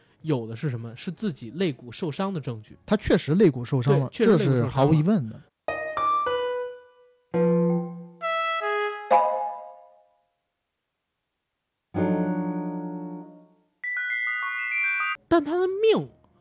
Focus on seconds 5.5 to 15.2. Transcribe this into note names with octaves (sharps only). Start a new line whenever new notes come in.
D#5
D6
B4
F3 B4
G5
E5
G#4
C5 D#5 F5 G#5 B5
F3 F#3 D4 D#4 A4
B6
F#6
C7
D#6
C#6
E7
D7
G6
D#6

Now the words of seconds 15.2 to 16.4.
但他的命